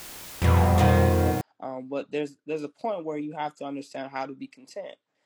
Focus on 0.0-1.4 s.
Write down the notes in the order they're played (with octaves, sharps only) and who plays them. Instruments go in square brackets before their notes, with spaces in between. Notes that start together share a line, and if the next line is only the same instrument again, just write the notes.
[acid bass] F2 [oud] B2 G3
[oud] B2 D#3 F3